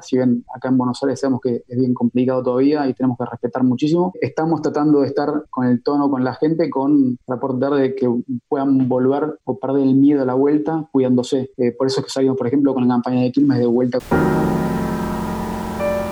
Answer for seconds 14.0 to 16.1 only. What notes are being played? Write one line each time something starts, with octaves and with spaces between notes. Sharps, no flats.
F1 F2 D#3 F#3 A#4
D5